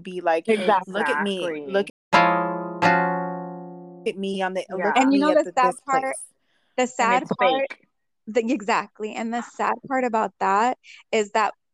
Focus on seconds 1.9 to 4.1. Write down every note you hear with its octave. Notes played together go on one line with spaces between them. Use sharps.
F3 G#3 E4 F4 C#5 D#5
F3 C#4 F4 F#4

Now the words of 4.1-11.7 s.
at me on the yeah. look and you know the sad part, place. the sad part, the, exactly, and the sad part about that is that